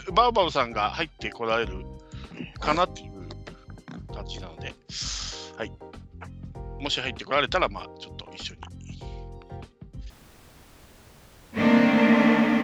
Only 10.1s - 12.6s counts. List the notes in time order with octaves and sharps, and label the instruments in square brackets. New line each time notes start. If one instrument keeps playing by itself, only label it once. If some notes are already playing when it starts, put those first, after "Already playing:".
[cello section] D#3 A3 A#3 C4 D4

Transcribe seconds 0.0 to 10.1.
バウバウさんが入ってこられるかなっていう感じなので、はい。もし入ってこられたら、まあ、ちょっと一緒に。